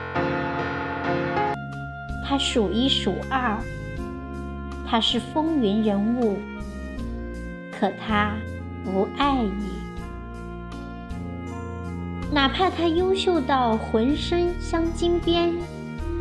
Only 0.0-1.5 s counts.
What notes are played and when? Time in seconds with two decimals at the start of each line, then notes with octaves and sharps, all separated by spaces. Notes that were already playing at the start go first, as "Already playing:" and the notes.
Already playing: F1
0.15 D#2 C#3 F3
0.59 F1
1.04 D#2 C#3 F3
1.36 G#4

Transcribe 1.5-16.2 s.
他数一数二，他是风云人物，可他不爱你。哪怕他优秀到浑身镶金边，